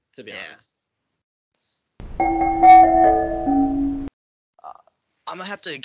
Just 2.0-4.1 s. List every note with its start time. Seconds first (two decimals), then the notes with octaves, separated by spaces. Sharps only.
2.20 E4 G5
2.41 G5
2.62 E4 F#5
2.83 E5
3.04 A4 D#5
3.46 C#4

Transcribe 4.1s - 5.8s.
I'm gonna have to.